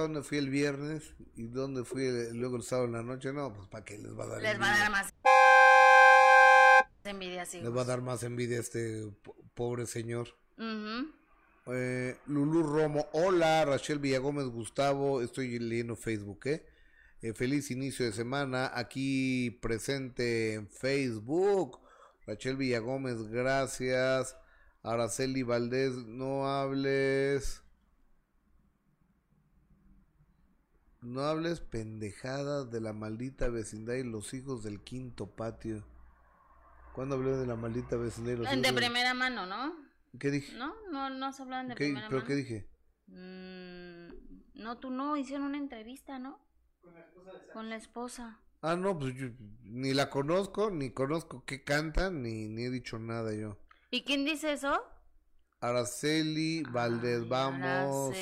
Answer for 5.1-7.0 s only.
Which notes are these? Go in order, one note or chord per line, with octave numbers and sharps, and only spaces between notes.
C5 G5 G#5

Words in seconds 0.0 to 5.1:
dónde fui el viernes y dónde fui el- luego el sábado en la noche, no, pues para qué les va a dar Les va a dar más